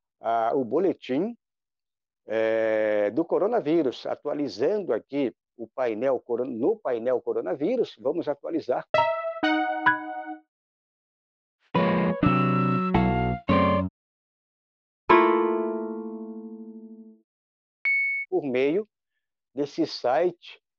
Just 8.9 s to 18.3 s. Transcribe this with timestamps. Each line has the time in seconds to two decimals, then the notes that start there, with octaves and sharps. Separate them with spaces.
8.94 D#5 E5 A#5
9.43 D#4 F#5
9.86 B5 F#6 G#6
11.75 F3 G#3 A#3 B4 C#5
12.23 C3 F#3 D4 E6
12.94 B1 E4 F#4 A4 F5
13.49 F#2 C#3 A3 C4 C#5 D5 C6
15.09 A3 A#3 E4 F4
17.85 C#7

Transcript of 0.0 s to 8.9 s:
o boletim é, do coronavírus, atualizando aqui o painel no painel coronavírus, vamos atualizar